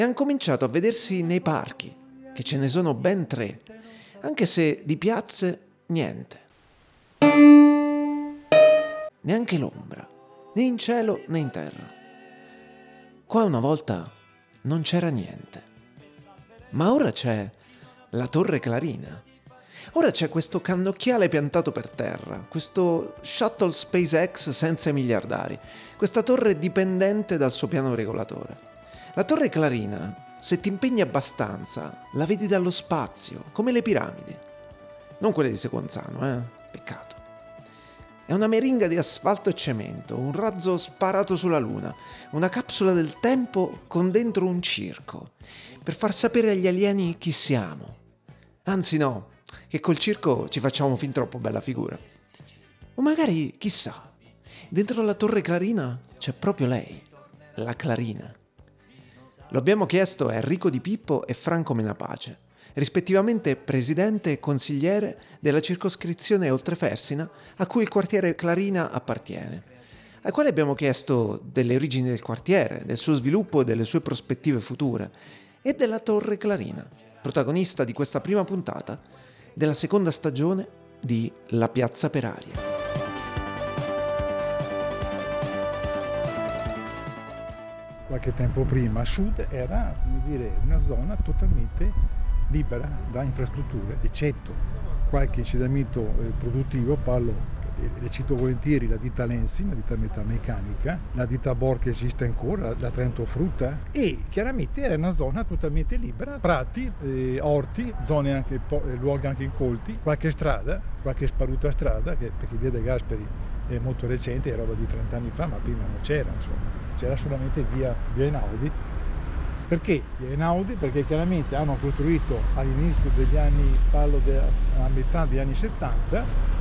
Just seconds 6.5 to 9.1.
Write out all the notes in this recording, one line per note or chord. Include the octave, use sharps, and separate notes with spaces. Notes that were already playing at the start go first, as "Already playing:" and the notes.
D4
D#5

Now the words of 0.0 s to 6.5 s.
hanno cominciato a vedersi nei parchi, che ce ne sono ben tre, anche se di piazze niente,